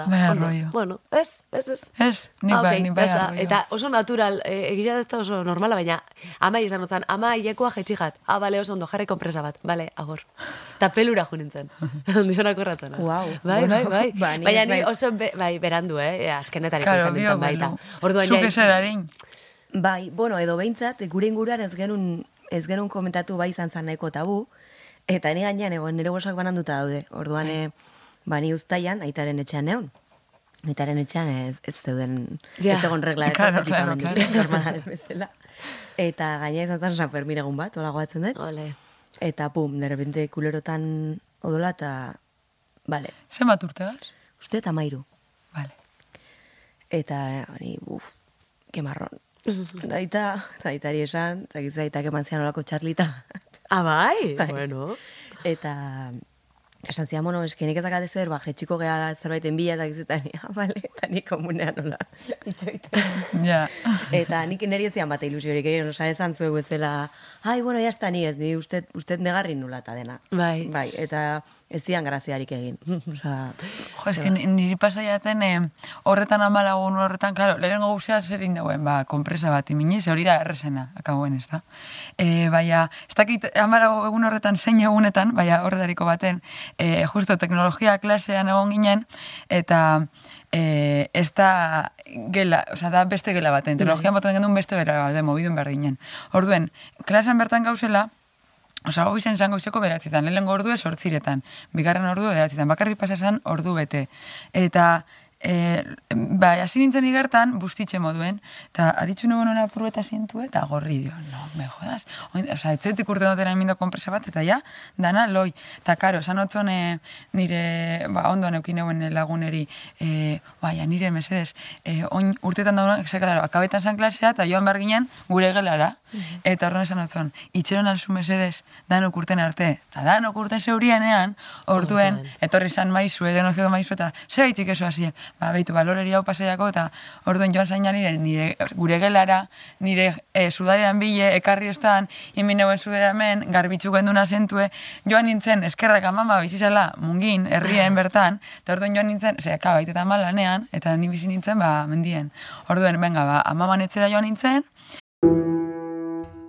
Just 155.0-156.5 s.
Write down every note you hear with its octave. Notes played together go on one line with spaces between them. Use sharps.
E3